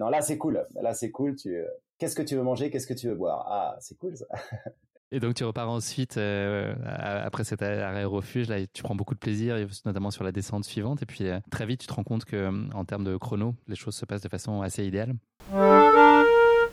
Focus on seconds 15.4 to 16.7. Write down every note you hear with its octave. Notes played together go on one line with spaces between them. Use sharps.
G3
A4
D4
D4 A#4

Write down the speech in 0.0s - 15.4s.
Non, là c'est cool. Là c'est cool. Tu, qu'est-ce que tu veux manger Qu'est-ce que tu veux boire? Ah, c'est cool ça. Et donc tu repars ensuite euh, après cet arrêt refuge, là tu prends beaucoup de plaisir, notamment sur la descente suivante, et puis euh, très vite tu te rends compte que en termes de chrono, les choses se passent de façon assez idéale.